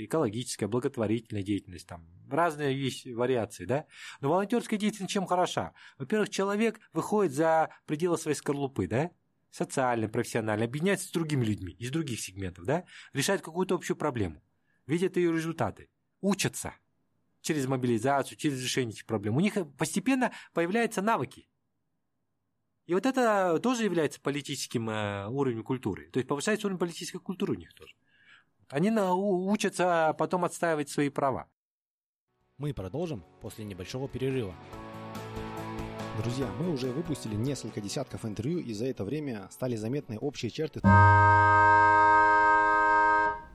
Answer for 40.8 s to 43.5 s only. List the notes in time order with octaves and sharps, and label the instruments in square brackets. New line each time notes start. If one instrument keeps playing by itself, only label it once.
[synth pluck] G2 [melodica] D#4 G#4 C5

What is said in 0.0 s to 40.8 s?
Экологическая, благотворительная деятельность, там разные вещи, вариации, да? Но волонтерская деятельность чем хороша? Во-первых, человек выходит за пределы своей скорлупы, да? социально, профессионально, объединяется с другими людьми из других сегментов, да? решает какую-то общую проблему видят ее результаты, учатся через мобилизацию, через решение этих проблем. У них постепенно появляются навыки. И вот это тоже является политическим э, уровнем культуры. То есть повышается уровень политической культуры у них тоже. Они учатся потом отстаивать свои права. Мы продолжим после небольшого перерыва. Друзья, мы уже выпустили несколько десятков интервью, и за это время стали заметны общие черты,